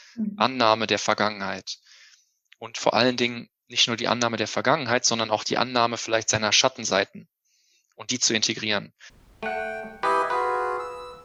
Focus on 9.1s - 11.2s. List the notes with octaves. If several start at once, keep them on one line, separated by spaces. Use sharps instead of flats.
A3 F#5 G5
E4 G4 B4 D#5 G#5
F4 F#4 G#4 B4
E6